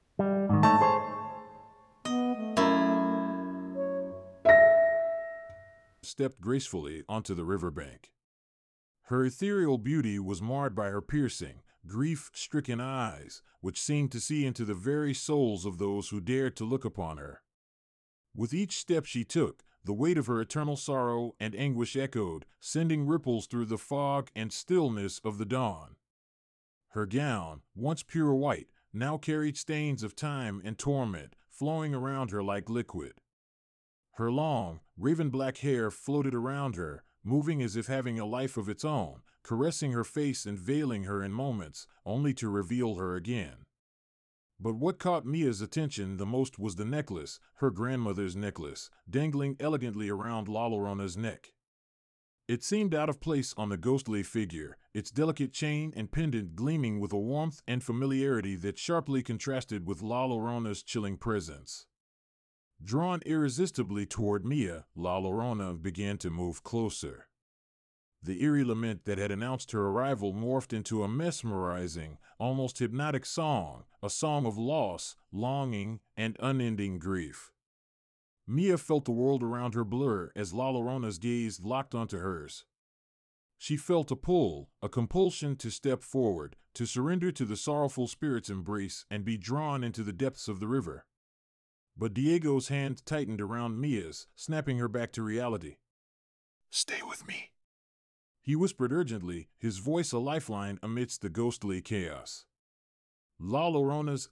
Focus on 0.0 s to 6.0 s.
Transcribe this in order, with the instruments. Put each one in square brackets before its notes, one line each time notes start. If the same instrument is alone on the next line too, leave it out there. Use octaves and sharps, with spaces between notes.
[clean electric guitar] G3
G#2 D#3
[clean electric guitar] A3 D#4 C#5 [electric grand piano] A5
[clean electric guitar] G#4 C5 C#5
[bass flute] B3 [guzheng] D#5
[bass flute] A3
[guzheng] F#2 E4
[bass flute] C#5
[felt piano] E5 A#6